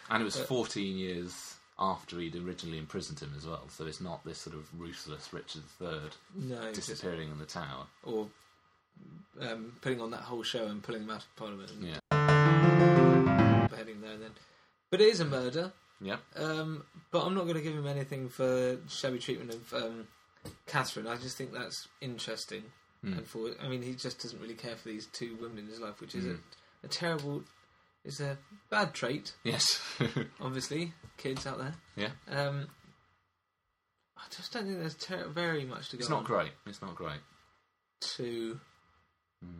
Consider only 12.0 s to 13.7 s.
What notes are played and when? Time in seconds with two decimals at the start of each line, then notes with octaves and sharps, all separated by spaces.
12.11 D3
12.28 D3
12.45 E3
12.63 F3
12.79 F3
12.96 C3
13.13 C3
13.26 G2
13.38 A2
13.51 A#2